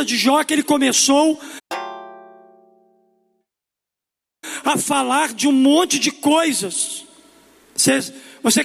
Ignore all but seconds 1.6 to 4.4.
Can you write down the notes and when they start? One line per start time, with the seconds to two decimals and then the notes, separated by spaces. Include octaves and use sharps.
1.71 F#3 A3 F4 G4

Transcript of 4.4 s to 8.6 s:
a falar de um monte de coisas. Você, você